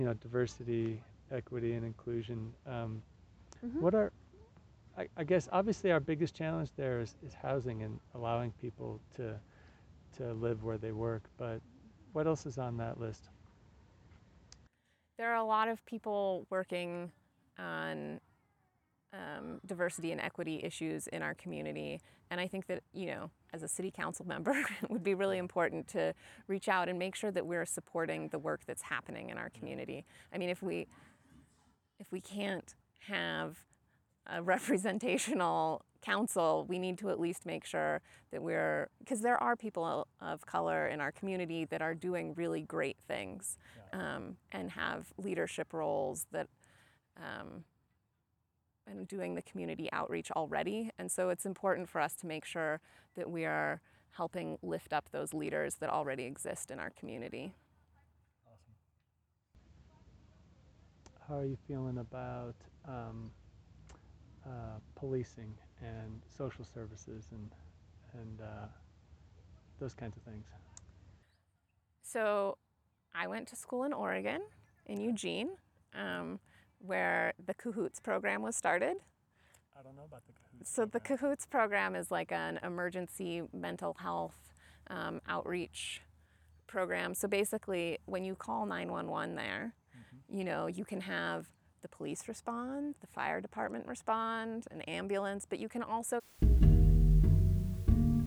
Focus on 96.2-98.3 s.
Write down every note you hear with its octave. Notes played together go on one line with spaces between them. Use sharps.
A#1
F#1 D#2
F#2
D1 A#3